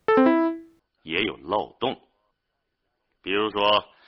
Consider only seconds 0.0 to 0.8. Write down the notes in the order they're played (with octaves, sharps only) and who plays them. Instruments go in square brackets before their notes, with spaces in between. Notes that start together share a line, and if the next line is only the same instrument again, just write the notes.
[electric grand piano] A4
C4
E4